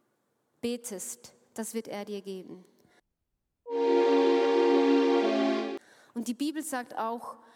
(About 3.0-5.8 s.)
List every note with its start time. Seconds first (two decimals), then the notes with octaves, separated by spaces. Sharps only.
3.68 C#4 F4 G4 A#4
5.22 A3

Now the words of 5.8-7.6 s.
Und die Bibel sagt auch,